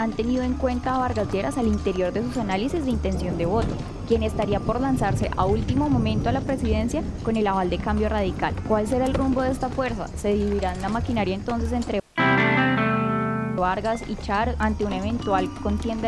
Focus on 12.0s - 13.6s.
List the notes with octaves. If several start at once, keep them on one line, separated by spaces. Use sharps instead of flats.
E2 C3 G3 C4 E4
A3 D4
C4
A3